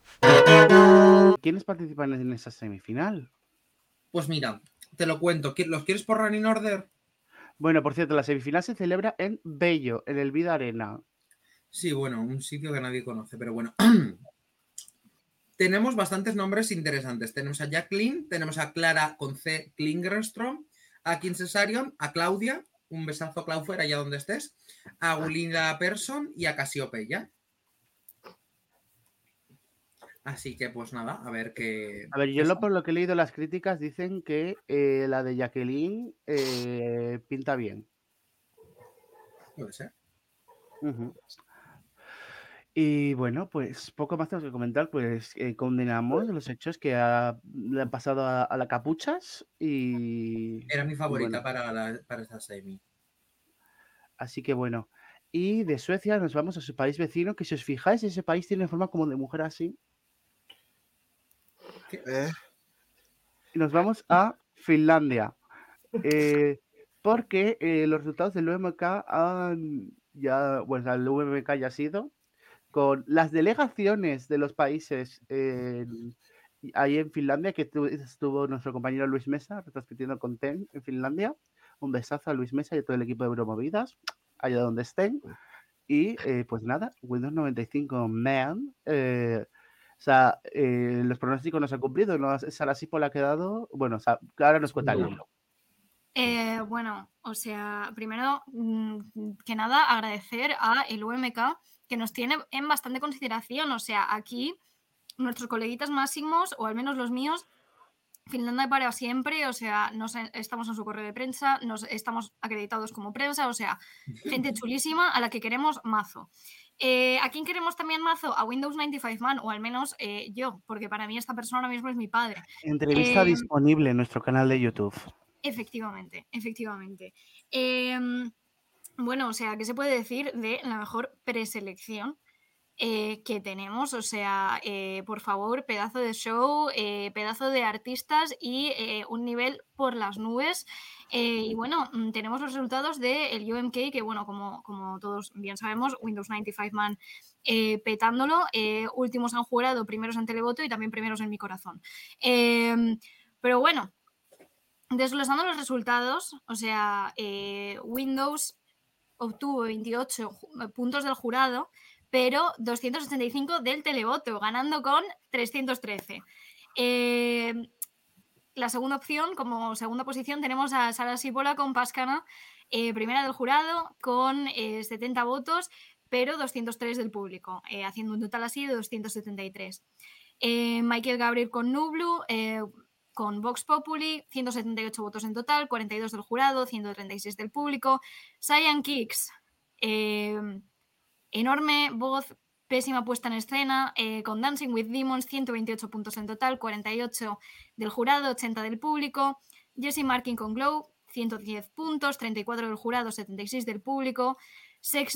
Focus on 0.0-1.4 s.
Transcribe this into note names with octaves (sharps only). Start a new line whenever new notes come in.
A#2 C#3 B4
D#3 G#3 B3
G3 G#3 F#4